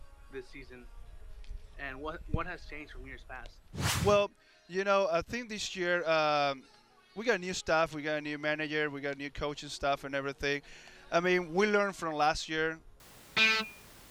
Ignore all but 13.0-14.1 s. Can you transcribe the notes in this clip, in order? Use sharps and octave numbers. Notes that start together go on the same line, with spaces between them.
A3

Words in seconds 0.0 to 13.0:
this season? And what, what has changed from years past? Well, you know, I think this year um, we got new staff, we got a new manager, we got new coaching staff and everything. I mean, we learned from last year.